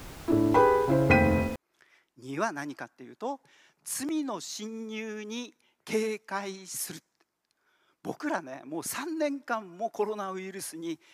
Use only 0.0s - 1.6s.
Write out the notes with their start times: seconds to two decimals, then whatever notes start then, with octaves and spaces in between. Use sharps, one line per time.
0.28 A2 D4 E4
0.54 G4 G#4 B4 G5 B5
0.88 C#3 E4 C5
1.09 F1 D#2 C5 G5 B6 D#7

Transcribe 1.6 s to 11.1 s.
2は何かっていうと 罪の侵入に警戒する。僕らねもう3年間もコロナウイルスに、